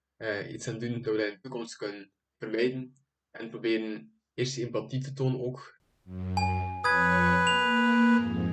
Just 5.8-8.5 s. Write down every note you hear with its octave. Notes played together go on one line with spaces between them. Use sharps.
F#2
G#5
F2 B4 C#5 D#6 G#6
A#3 F7
F2 G#2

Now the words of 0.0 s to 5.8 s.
eh, iets aan doen dat we dat in de toekomst kunnen vermijden. En proberen eerst empathie te tonen ook.